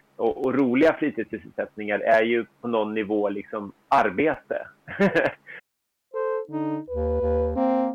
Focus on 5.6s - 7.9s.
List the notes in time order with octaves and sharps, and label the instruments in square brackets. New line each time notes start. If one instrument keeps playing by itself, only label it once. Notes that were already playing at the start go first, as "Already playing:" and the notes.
[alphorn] A4 [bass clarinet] C5
[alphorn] D3 [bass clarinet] D#4
[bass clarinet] D#2 [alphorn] B4
[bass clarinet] D#2
[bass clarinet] A#3 [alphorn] C4